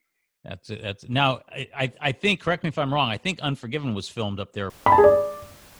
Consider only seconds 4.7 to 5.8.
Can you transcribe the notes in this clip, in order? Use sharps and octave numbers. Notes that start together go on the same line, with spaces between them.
B5
A5
G#4
D5